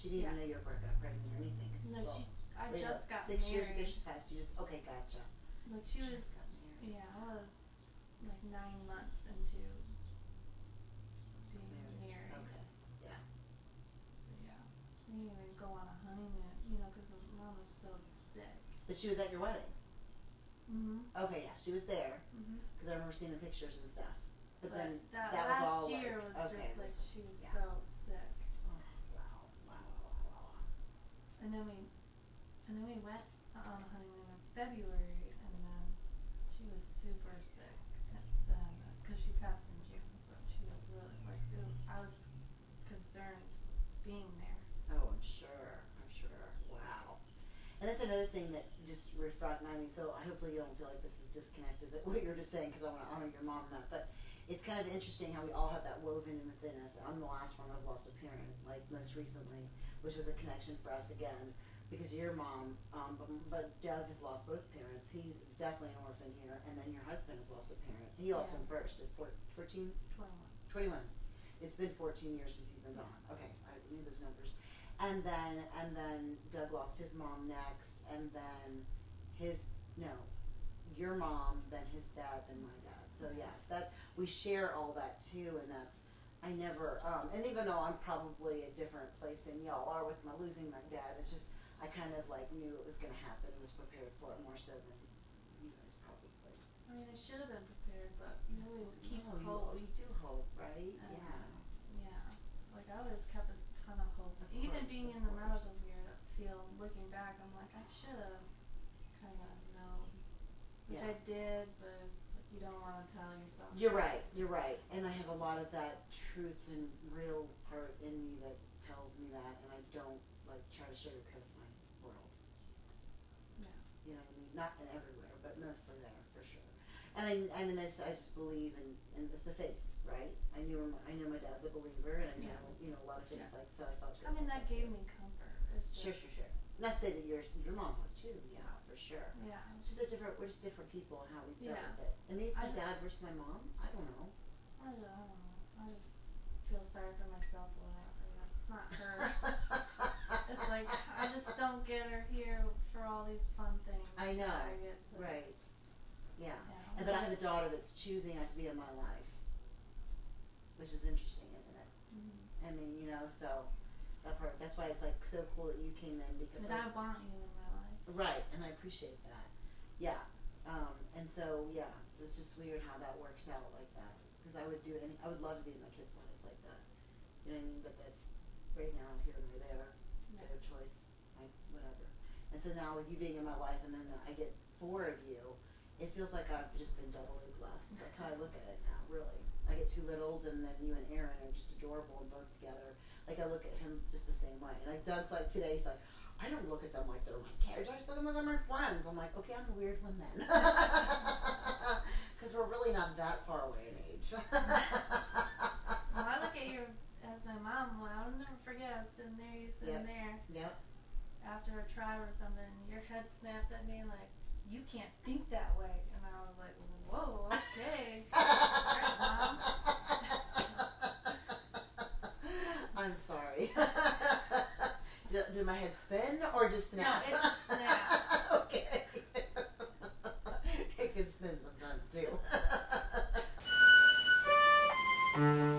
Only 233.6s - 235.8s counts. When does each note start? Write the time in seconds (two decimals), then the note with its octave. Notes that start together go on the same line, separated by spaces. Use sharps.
233.70 F#6
234.45 D5
234.95 C6
235.39 D3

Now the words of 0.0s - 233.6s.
She didn't even know you were pregnant or anything. No, well, she. I just no, got six married. years ago she passed. You just okay, gotcha. Like she Just was. got married. Yeah, I was like nine months into being married. Okay. Yeah. So yeah, we didn't even go on a honeymoon, you know, because mom was so sick. But she was at your wedding. Mm-hmm. Okay, yeah, she was there Mm-hmm. because I remember seeing the pictures and stuff. But, But then that, that last was all year like, was okay, just like she was yeah. so sick, Oh, wow, wow, wow, wow, and then we, and then we went on a honeymoon in February, and then she was super sick, because she passed in June, but she was really like it I was concerned being there. Oh, I'm sure. I'm sure. Wow. And that's another thing that just reflect. I mean, so hopefully you don't feel like this is disconnected, but what you were just saying, because I want to honor your mom that. But it's kind of interesting how we all have that woven in within us. I'm the last one I've lost a parent, like most recently, which was a connection for us again, because your mom. Um, but, but Doug has lost both parents. He's definitely an orphan here, and then your husband has lost a parent. He lost Yeah. him first at four, 14, Twenty 21. It's been 14 years since he's been gone. Okay, I knew those numbers. And then and then Doug lost his mom next, and then his no, your mom, then his dad, then my dad. So yes, that we share all that too, and that's I never um, and even though I'm probably a different place than y'all are with my losing my dad, it's just I kind of like knew it was going to happen, was prepared for it more so than you guys probably. I mean, I should have been prepared, but you always keep no, you, hope. you do hope, right? Um, yeah. Yeah, like I always kept a ton of hope. Of Even course, being in the course. medical field, looking back, I'm like I should have kind of known, which Yeah. I did, but it's like you don't want to tell yourself. You're right. You're right. And I have a lot of that truth and real part in me that tells me that, and I don't like try to sugarcoat my world. Yeah. You know what I mean? Not everywhere, but mostly there for sure. And I and then I just, I just believe in in it's the faith, right? I knew I know my dad's a believer, and I know you know a lot of things Yeah. like so. I felt. I mean, that gave me comfort. Sure, sure, sure. Not to say that your your mom was too. Yeah, for sure. Yeah. It's just a different. We're just different people and how we dealt Yeah. with it. I mean, it's I my just- dad versus my mom. I don't know. I don't, know. I just feel sorry for myself a lot. That's not her. it's like I just don't get her here for all these fun things. I know. I get Right. Yeah. Yeah. And but I have a daughter that's choosing not to be in my life, which is interesting, isn't it? Mhm. I mean, you know, so that part. That's why it's like so cool that you came in because But I want you in my life. right, and I appreciate that. Yeah. Um, and so yeah, it's just weird how that works out like that. Because I would do it. Any, I would love to be in my kids' lives like that. You know what I mean? But that's right now here nor there. Their choice. And so now with you being in my life, and then I get four of you, it feels like I've just been doubly blessed. That's how I look at it now, really. I get two littles, and then you and Aaron are just adorable, and both together. Like I look at him just the same way. Like Doug's like today, he's like, I don't look at them like they're my kids. I just look at them like they're my friends. I'm like, okay, I'm the weird one then, because we're really not that far away in age. Well, I look at you as my mom. Well, I'll never forget. I was sitting there, you sitting Yep. there yep. After a tribe or something. Your head snapped at me like, "You can't think that way," and I was like, "Whoa, okay." I'm sorry. did, did my head spin or just snap? No, it just snapped. okay. it can spin sometimes too.